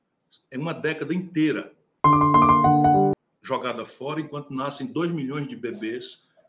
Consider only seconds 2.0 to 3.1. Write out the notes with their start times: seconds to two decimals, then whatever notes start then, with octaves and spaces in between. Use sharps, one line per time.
2.04 D3 C6
2.13 D6
2.21 C6
2.34 A#3 C6
2.42 D6
2.49 C6
2.64 D3 F#5
2.84 F#5
2.94 G3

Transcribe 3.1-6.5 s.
jogada fora, enquanto nascem 2 milhões de bebês